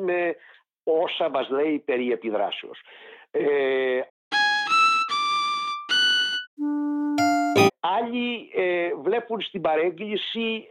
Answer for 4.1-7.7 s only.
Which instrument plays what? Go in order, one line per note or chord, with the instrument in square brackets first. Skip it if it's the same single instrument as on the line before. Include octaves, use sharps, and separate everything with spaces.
[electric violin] G#5
E6
D6
F#6
[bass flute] D4
[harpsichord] F5
A1 G3 D#6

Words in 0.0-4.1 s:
με όσα μας λέει περί επιδράσεως. Ε,